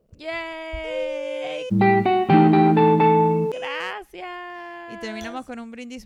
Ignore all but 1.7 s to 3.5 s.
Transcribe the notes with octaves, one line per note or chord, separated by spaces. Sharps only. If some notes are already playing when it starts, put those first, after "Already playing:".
Already playing: A2 G3
G4 G5
F#4 F#5
A2 E3 A3 D#4 G4 G5
G4 G5
A4 A5
A4 A5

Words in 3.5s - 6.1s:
¡Gracias! Y terminamos con un brindis.